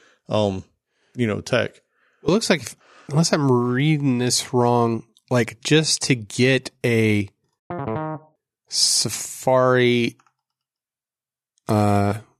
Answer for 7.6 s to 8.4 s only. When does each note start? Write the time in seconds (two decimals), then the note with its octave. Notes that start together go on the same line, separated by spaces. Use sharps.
7.70 F3
7.79 C#3
7.87 A2
7.95 D#3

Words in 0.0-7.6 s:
um, you know, tech. It looks like, if- unless I'm reading this wrong, like just to get a